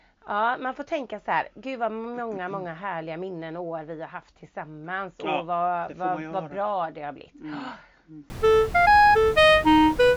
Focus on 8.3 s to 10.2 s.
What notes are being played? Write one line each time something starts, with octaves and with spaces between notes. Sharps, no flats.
A4
F5
G#5
A4
D#5
D#4
B4